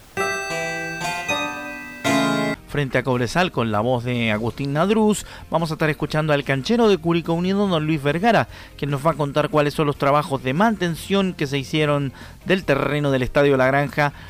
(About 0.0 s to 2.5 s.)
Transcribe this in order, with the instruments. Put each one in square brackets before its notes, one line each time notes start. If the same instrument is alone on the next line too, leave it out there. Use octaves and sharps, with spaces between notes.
[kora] G4 E5 [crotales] G6 B6 E7
[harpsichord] E3
F3 F4
[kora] B3 D4 [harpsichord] D#6
[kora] C#3 E3 [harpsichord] G#3 A3 F4 [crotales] F6 B6 C7